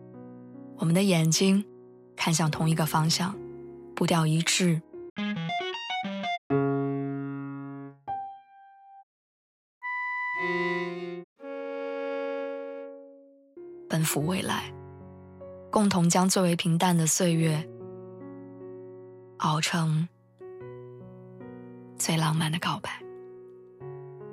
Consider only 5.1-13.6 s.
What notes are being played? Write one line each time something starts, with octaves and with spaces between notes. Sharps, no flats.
G#3
E3
F5
F#4
A#5
F#5
G3
F5
C#3
G5
B5
F3 F4 F#4
C#4 A#4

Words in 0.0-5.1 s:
我们的眼睛看向同一个方向，步调一致，